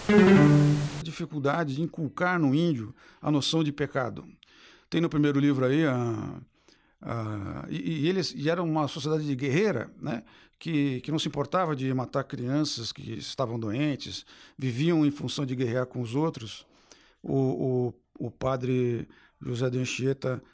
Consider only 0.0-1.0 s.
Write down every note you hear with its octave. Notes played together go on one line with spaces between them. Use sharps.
G#3
F#3
G3
D3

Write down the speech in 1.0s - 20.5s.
dificuldade de inculcar no índio a noção de pecado. Tem no primeiro livro aí a. e, e, eles e era uma sociedade de guerreira, né? Que, que não se importava de matar crianças que estavam doentes, viviam em função de guerrear com os outros. O, o, o padre José de Anchieta